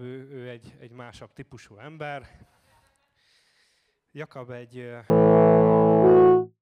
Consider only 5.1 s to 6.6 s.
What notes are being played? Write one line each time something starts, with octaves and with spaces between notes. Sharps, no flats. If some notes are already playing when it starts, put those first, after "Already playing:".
Already playing: A2 E3
F#4